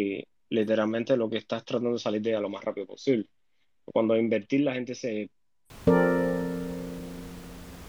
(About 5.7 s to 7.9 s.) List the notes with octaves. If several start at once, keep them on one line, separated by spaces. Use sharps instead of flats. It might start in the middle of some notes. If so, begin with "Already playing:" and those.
F3 C4 A4 A#4 D5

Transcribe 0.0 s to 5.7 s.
y literalmente lo que estás tratando de salir de ella lo más rápido posible. Cuando invertir la gente se,